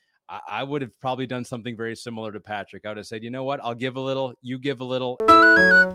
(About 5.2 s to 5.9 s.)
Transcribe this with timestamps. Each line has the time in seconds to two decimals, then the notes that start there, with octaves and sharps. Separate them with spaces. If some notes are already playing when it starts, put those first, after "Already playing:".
Already playing: A3
5.28 E4 E6
5.43 F#6
5.56 F#3 G#6
5.71 F#6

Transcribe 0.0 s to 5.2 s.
I, I would have probably done something very similar to Patrick. I would have said, you know what, I'll give a little, you give a little,